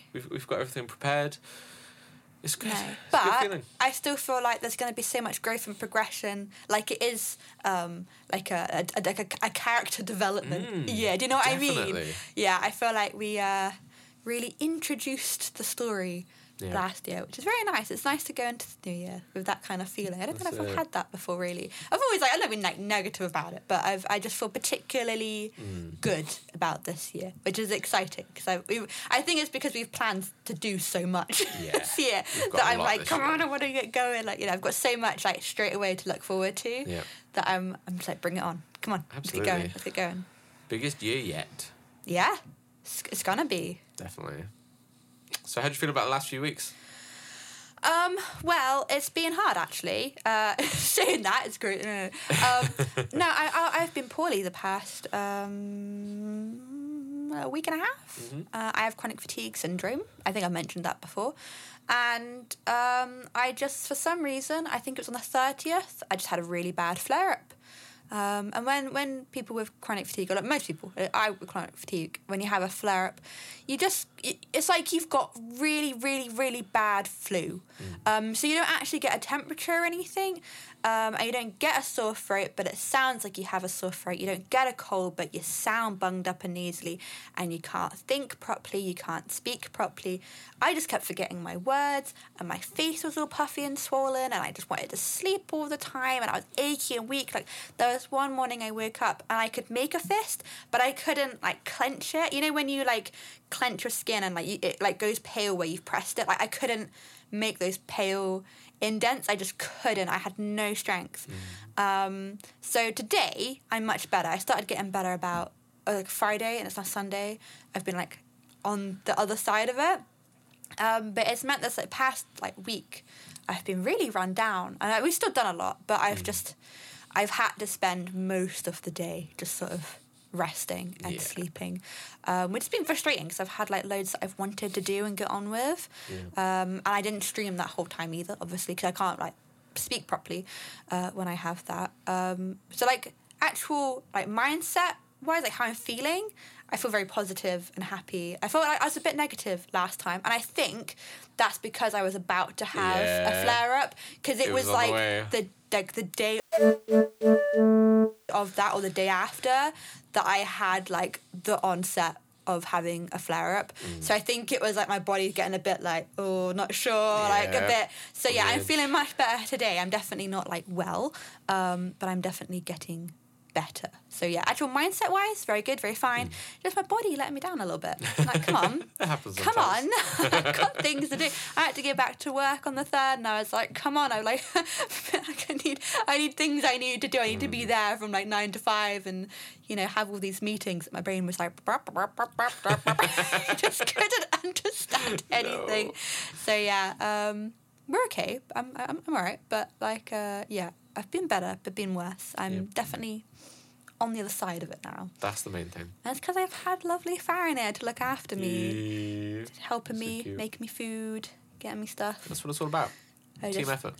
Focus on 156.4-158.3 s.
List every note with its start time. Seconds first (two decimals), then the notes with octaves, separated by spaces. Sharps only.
156.53 E5
156.59 A3 D5
156.90 A3 D5
157.23 A3 D5
157.55 A3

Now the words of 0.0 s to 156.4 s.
we've, we've got everything prepared. It's good. No, It's a good but. I still feel like there's going to be so much growth and progression, like it is, um, like a, a, like a, a character development. Mm, yeah, do you know what I mean? Yeah, I feel like we uh, really introduced the story Yeah. last year, which is very nice. It's nice to go into the new year with that kind of feeling. I don't That's know if. I've had that before. Really, I've always like I've never been like negative about it, but I've I just feel particularly Mm. good about this year, which is exciting because I we, I think it's because we've planned to do so much Yeah. this year that I'm like, come year. on, I want to get going. Like you know, I've got so much like straight away to look forward to Yeah. that I'm I'm just like, bring it on, come on, let's get going, let's get going. Biggest year yet. Yeah, it's, it's gonna be. Definitely. So how do you feel about the last few weeks? Um, well, it's been hard actually. Uh, saying that is great. No, um, no I, I, I've been poorly the past um, a week and a half. Uh, I have chronic fatigue syndrome. I think I mentioned that before. And um, I just, for some reason, I think it was on the 30th, I just had a really bad flare up. Um, and when, when people with chronic fatigue, or like most people, uh, I with chronic fatigue, when you have a flare up, you just, it's like you've got really, really, really bad flu. Um, so you don't actually get a temperature or anything, um, and you don't get a sore throat, but it sounds like you have a sore throat. You don't get a cold, but you sound bunged up and nasally, and you can't think properly, you can't speak properly. I just kept forgetting my words, and my face was all puffy and swollen, and I just wanted to sleep all the time, and I was achy and weak. Like there was one morning I woke up and I could make a fist, but I couldn't like clench it. You know when you like clench your skin and like you, it like goes pale where you've pressed it. Like I couldn't make those pale indents. I just couldn't. I had no strength. Um, so today I'm much better. I started getting better about uh, like Friday and it's now Sunday. I've been like on the other side of it. Um, but it's meant this like past like week, I've been really run down, and I, we've still done a lot. But I've just, I've had to spend most of the day just sort of resting and Yeah. sleeping, um, which has been frustrating because I've had like loads that I've wanted to do and get on with, um, and I didn't stream that whole time either, obviously, because I can't like speak properly uh, when I have that. Um, so like actual like mindset wise, like how I'm feeling, I feel very positive and happy. I felt like I was a bit negative last time, and I think that's because I was about to have Yeah. a flare up because it, It was, was on the like the like the day